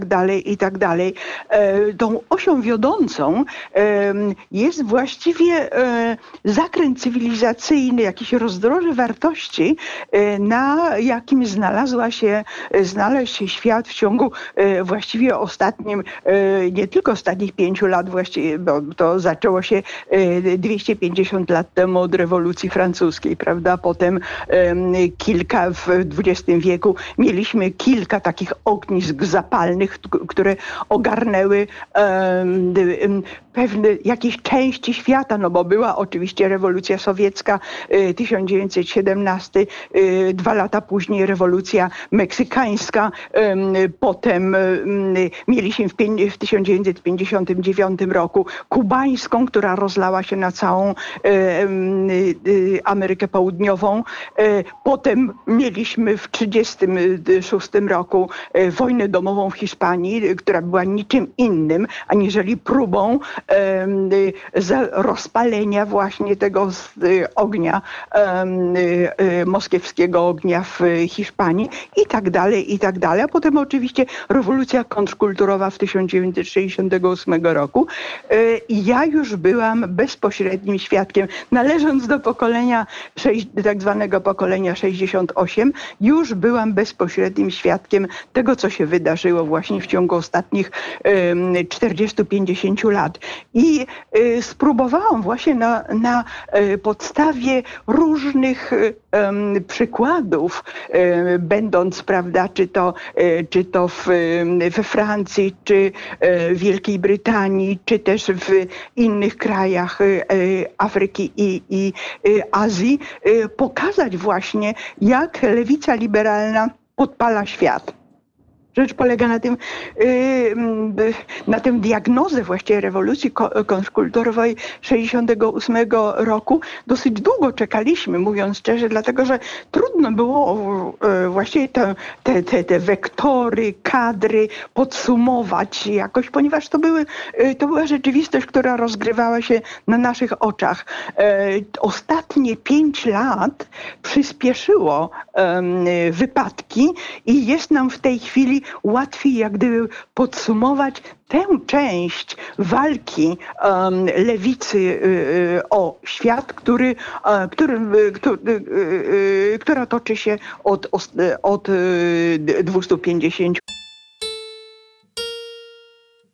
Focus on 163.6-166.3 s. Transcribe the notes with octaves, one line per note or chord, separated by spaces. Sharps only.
A5
A4
A#4